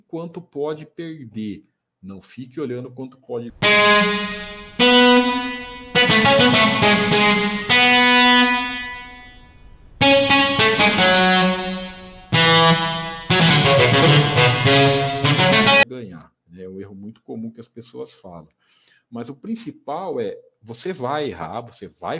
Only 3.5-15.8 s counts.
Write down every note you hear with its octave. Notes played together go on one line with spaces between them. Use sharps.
G#3
B3
B3
A3
C#4
B3
A3
G#3
G#3
B3
C#4
C#4
A3
G#3
F#3
E3
F#3
E3
D3
C#3
B2
C#3
E3
D3
B2
C#3
D3
F#3
A3
C#4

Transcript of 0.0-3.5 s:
quanto pode perder, não fique olhando quanto pode